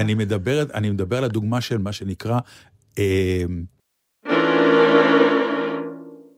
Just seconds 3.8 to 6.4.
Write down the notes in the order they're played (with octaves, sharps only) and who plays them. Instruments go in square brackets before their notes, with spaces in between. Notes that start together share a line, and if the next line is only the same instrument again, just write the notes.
[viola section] E3 A3 C#4 D4 F4 A#4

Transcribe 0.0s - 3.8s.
אני, מדבר, אני מדבר על הדוגמה של מה שנקרא אה,